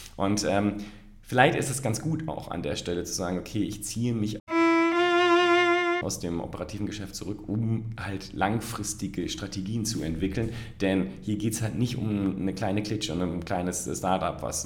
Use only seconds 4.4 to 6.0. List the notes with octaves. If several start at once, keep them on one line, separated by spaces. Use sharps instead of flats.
E4
F4